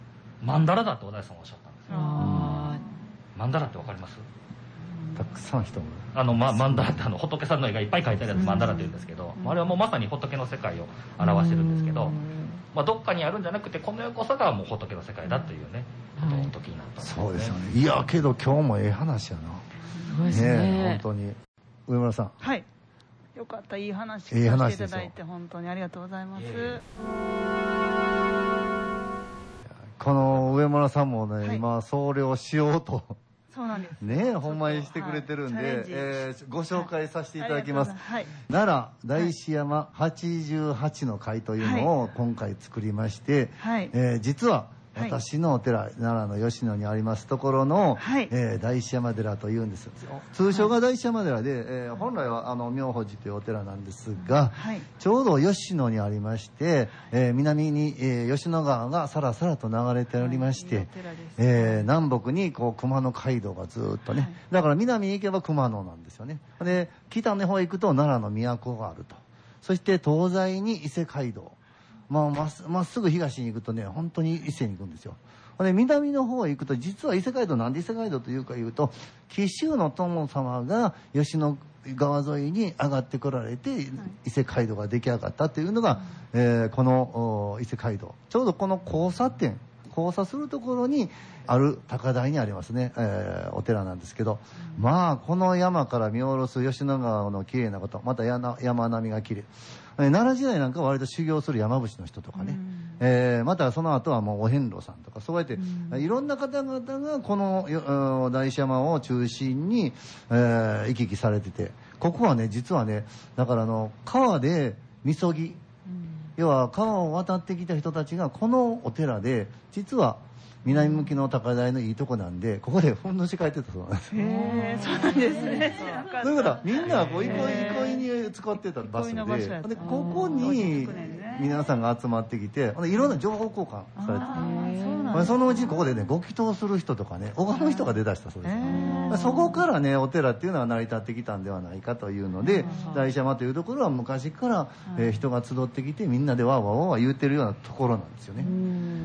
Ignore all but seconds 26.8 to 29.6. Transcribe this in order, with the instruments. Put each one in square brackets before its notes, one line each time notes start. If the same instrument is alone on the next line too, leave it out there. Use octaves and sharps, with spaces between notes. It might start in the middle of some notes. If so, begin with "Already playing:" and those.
[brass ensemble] G3 A3 B3 F4 F#4